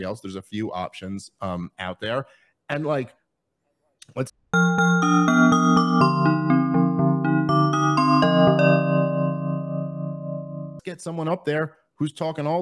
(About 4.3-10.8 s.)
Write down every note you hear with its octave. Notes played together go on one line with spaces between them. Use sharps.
F3 F6
F3 F6
D4 D#6
B3 F6
F3 D#6
F3 D6
D3 C6
D#4
C4
F3
D3
D#4
D3 D6
D#4 D#6
C4 C6
F3 D#5
D3
D5